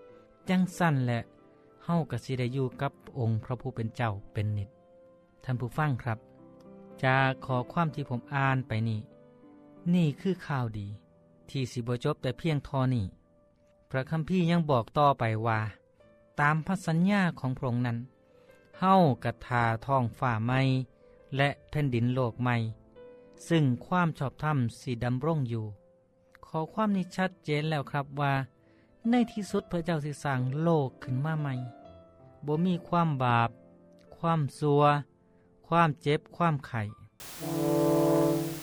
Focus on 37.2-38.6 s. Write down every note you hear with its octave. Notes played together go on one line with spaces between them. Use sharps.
D3 E3